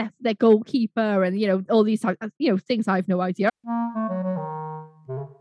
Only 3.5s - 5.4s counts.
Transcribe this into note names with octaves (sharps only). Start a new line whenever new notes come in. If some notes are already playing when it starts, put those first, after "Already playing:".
A#3
A3
F#3
F#3
D#3
C3
C#3